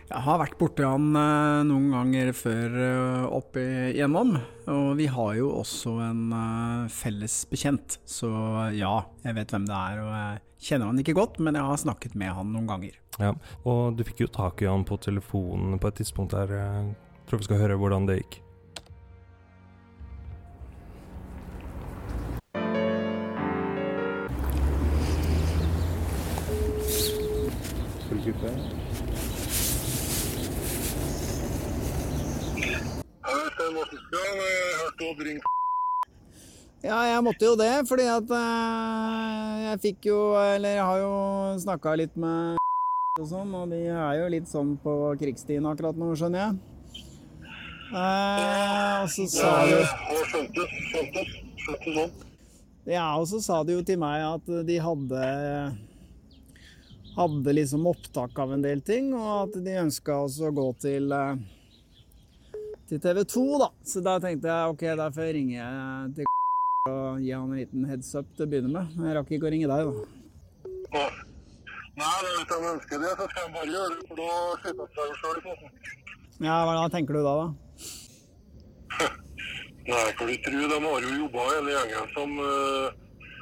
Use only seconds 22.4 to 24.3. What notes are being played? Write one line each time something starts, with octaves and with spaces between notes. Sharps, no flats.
G2 F3 A3 D5
C#5
F2 D3 G3
C#5
A#4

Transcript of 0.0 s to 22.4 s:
Jeg har vært borti han eh, noen ganger før eh, opp igjennom, og vi har jo også en eh, felles bekjent. Så ja, jeg vet hvem det er, og jeg kjenner han ikke godt, men jeg har snakket med han noen ganger. Ja, og du fikk jo tak i han på telefonen på et tidspunkt der. Jeg tror vi skal høre hvordan det gikk.